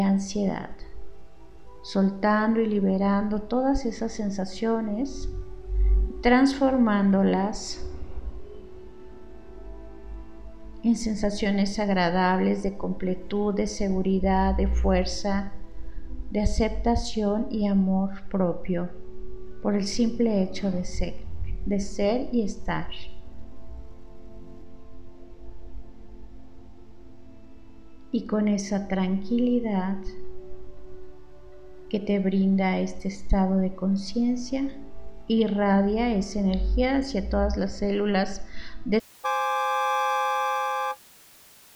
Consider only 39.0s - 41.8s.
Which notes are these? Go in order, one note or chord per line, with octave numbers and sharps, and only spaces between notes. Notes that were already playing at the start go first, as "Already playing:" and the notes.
C5 G#5 D6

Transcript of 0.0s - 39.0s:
ansiedad, soltando y liberando todas esas sensaciones, transformándolas en sensaciones agradables de completud, de seguridad, de fuerza, de aceptación y amor propio por el simple hecho de ser, de ser y estar. Y con esa tranquilidad que te brinda este estado de conciencia irradia esa energía hacia todas las células de